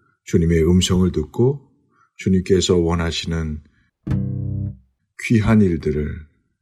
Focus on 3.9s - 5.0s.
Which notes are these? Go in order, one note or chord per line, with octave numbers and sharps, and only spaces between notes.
C2 G2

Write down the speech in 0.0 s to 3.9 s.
주님의 음성을 듣고 주님께서 원하시는